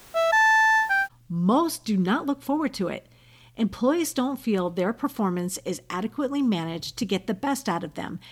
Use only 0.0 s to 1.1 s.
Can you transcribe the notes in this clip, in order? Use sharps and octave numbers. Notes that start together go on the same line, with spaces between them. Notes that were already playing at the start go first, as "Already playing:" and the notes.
E5
A5
G5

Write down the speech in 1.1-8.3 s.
most do not look forward to it. Employees don't feel their performance is adequately managed to get the best out of them,